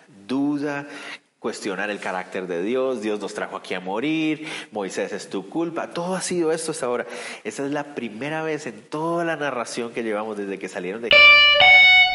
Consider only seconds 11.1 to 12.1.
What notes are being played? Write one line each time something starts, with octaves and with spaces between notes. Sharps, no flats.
D5
F#5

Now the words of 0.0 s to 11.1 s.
duda, cuestionar el carácter de Dios, Dios nos trajo aquí a morir, Moisés es tu culpa, todo ha sido esto hasta ahora. Esa es la primera vez en toda la narración que llevamos desde que salieron de